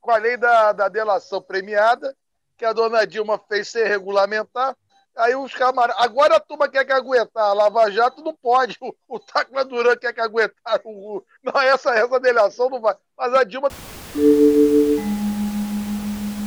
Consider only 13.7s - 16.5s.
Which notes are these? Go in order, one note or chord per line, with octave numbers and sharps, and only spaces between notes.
D4 A4
G#3